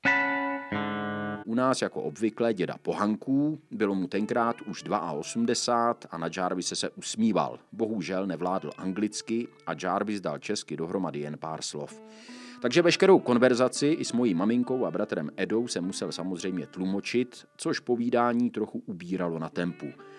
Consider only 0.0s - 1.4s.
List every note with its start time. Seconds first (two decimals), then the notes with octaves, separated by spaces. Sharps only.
0.05 C#4 F#5 A5 B5
0.72 G#2 D3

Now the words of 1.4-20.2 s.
u nás jako obvykle děda Pohanků, bylo mu tenkrát už 82 a na Jarvise se usmíval. Bohužel nevládl anglicky a Jarvis dal česky dohromady jen pár slov. Takže veškerou konverzaci i s mojí maminkou a bratrem Edou se musel samozřejmě tlumočit, což povídání trochu ubíralo na tempu.